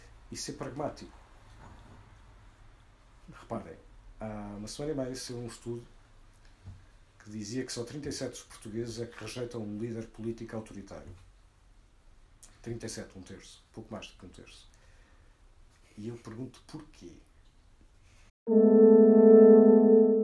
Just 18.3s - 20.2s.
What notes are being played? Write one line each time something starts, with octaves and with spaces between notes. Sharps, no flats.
G#3 A3 B3 A4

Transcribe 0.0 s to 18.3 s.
e ser pragmático. Reparem, há uma semana e meia saiu um estudo que dizia que só 37 dos portugueses é que rejeitam um líder político autoritário. 37, um terço, pouco mais do que um terço. E eu pergunto porquê?